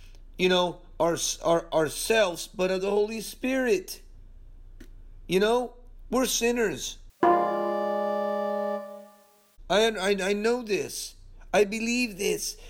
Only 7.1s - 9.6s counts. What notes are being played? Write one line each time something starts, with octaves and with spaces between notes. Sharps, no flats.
G#3 F4 D5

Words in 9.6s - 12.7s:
I, I, I know this. I believe this.